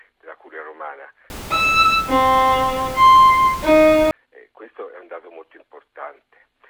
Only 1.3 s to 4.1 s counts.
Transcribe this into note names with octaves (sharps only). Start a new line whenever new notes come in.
E6
C4
C6
D#4